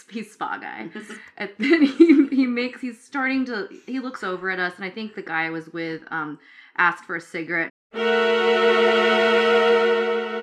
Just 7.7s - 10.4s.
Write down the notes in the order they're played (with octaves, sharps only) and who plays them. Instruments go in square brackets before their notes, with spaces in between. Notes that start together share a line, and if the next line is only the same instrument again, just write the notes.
[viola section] A3 F#4 A#4 E5 F#5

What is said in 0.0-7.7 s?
he's spa guy, and then he he makes he's starting to he looks over at us, and I think the guy I was with um asked for a cigarette,